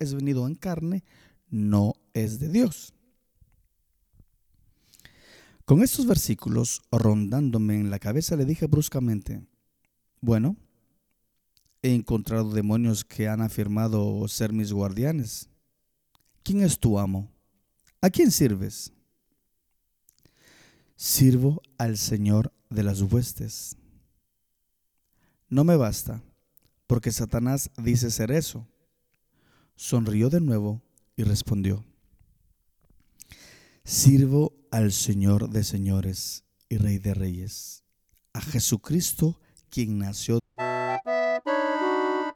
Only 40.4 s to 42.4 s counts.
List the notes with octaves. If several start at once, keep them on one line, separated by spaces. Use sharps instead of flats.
B2 E5 A5
G5
B3 E5
D4 D#4 C#5 B5
F#4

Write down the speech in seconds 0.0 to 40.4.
es venido en carne no es de Dios. Con estos versículos rondándome en la cabeza le dije bruscamente, bueno, he encontrado demonios que han afirmado ser mis guardianes. ¿Quién es tu amo? ¿A quién sirves? Sirvo al Señor de las huestes. No me basta, porque Satanás dice ser eso. Sonrió de nuevo y respondió, Sirvo al Señor de señores y Rey de reyes, a Jesucristo, quien nació